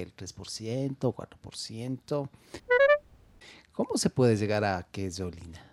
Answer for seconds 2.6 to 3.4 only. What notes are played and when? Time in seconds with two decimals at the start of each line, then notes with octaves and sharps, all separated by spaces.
2.70 B4
2.79 C#5
2.88 D5